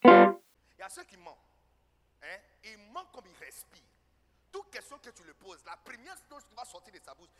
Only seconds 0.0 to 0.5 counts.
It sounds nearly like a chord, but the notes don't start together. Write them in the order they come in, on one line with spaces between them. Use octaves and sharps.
B3 F4 G3